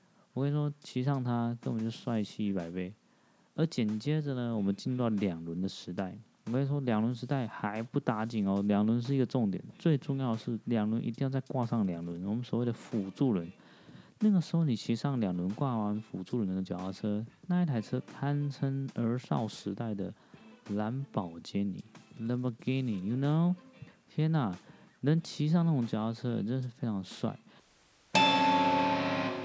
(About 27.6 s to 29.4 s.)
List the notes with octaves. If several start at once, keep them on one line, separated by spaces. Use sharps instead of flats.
F#3 C4 C#4 A5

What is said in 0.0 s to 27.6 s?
我跟你说，骑上它根本就帅气一百倍。而紧接着呢，我们进入到两轮的时代。我跟你说，两轮时代还不打紧哦，两轮是一个重点，最重要的是两轮一定要再挂上两轮，我们所谓的辅助轮。那个时候你骑上两轮挂完辅助轮的脚踏车，那一台车堪称儿少时代的蓝宝坚尼 （Lamborghini），you know？天哪，能骑上那种脚踏车真是非常帅。